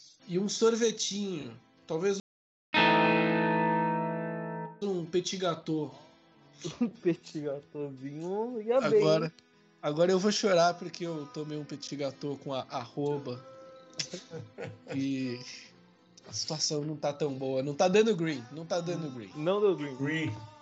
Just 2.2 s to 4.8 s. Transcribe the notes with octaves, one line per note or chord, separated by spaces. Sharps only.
E3 A3 D#4